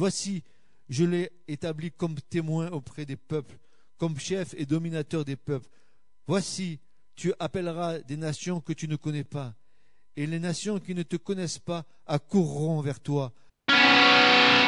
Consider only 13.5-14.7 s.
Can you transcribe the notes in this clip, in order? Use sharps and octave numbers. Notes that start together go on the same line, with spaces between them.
B3 C#4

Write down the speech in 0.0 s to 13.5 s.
Voici, je l'ai établi comme témoin auprès des peuples, comme chef et dominateur des peuples. Voici, tu appelleras des nations que tu ne connais pas, et les nations qui ne te connaissent pas accourront vers toi